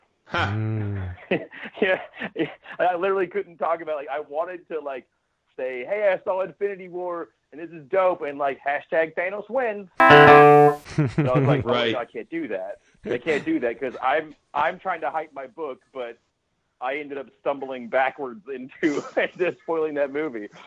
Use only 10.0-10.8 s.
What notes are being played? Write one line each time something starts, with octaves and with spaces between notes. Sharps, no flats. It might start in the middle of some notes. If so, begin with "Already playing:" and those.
Already playing: C4 E4
D3
D3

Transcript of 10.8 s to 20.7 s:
And I was like, Right. "Oh, no, I can't do that. I can't do that because I'm I'm trying to hype my book, but I ended up stumbling backwards into into spoiling that movie."